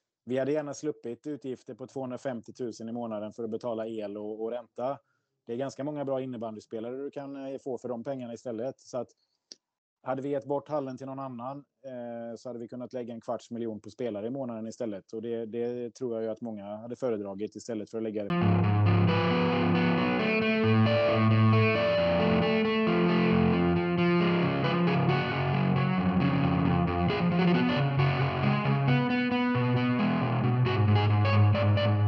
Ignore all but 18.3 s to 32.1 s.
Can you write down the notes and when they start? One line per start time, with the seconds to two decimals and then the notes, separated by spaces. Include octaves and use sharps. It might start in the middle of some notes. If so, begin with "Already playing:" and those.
Already playing: F3
18.41 G#2
18.64 G#2
18.86 F3
19.08 F3 B4
19.31 B3
19.52 F3
19.75 B3
19.97 F#3
20.19 A3
20.42 A3
20.64 A2
20.86 A3 D5
21.08 A2
21.31 A2
21.53 A3
21.75 F2 D5
21.98 F2
22.20 A3
22.42 A3
22.65 A3
22.87 F3
23.09 A3
23.31 F2
23.53 F3
23.76 F3
23.98 F3
24.20 G#3
24.42 C#3
24.64 F3 B4
24.87 C#3 G#4
25.09 C#3 F#4
25.31 C#3
25.53 F#3
25.76 F#3
25.98 F2
26.20 C#3
26.43 F2
26.65 F2
26.87 F2
27.09 F3 G#4
27.32 F3
27.39 F#4
27.47 F4
27.54 B3 F#4
27.69 D4
27.76 C#3
27.99 C#3 F#4
28.21 C#3
28.43 G#3
28.65 C#3
28.88 B3
29.10 B3
29.31 B3
29.55 B2
29.76 B3
29.99 G#3
30.21 B2
30.44 B2
30.65 G#2 F#4
30.88 G#2
30.95 G#4
31.10 G#2
31.25 C#5
31.32 G#2
31.54 G#2 D5
31.77 G#2 D5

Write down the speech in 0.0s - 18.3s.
Vi hade gärna sluppit utgifter på 250 000 i månaden för att betala el och, och ränta. Det är ganska många bra innebandyspelare du kan eh, få för de pengarna istället. Så att hade vi gett bort hallen till någon annan eh, så hade vi kunnat lägga en kvarts miljon på spelare i månaden istället. Och det, det tror jag ju att många hade föredragit istället för att lägga det